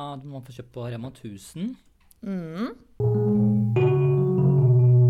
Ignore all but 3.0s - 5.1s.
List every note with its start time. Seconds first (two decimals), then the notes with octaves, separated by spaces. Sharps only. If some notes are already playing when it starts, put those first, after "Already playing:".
Already playing: A#2 G#4
3.15 G#3
3.35 A#2
3.55 A#2
3.76 C#3 F#4
3.97 C#3
4.18 F#3
4.38 C#3
4.58 B2
4.79 B2